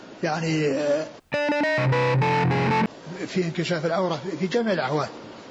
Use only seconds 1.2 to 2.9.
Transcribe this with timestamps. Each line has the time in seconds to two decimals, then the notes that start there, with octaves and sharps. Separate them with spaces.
1.34 D4 D5
1.52 D5
1.63 D#5
1.78 C3
1.92 B4
2.21 F3 A4
2.51 G#4
2.66 A3
2.71 A4